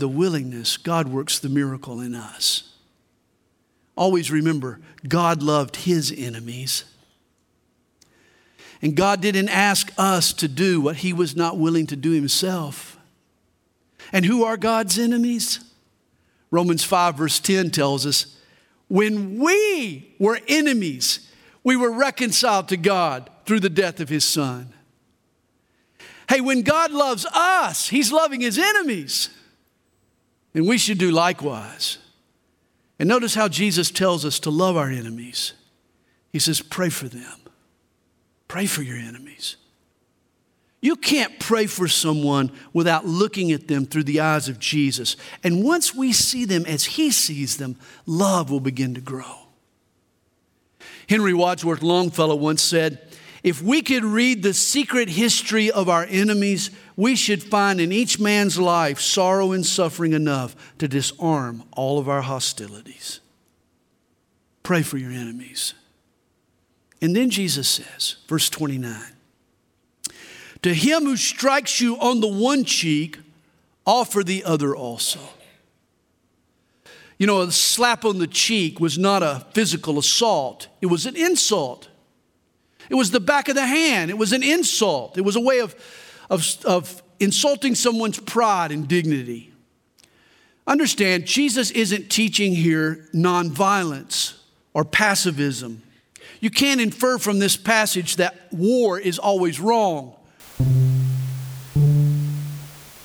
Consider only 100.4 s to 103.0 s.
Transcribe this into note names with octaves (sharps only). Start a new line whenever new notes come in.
C3
D3